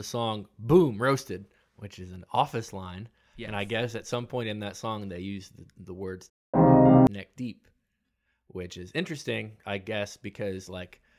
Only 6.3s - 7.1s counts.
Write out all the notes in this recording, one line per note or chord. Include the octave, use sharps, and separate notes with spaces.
C#2 C3 D#3 G3 C5
D#5
C3 D#3 G3 F5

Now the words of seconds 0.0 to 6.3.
song Boom Roasted, which is an office line. And I guess at some point in that song, they use the, the words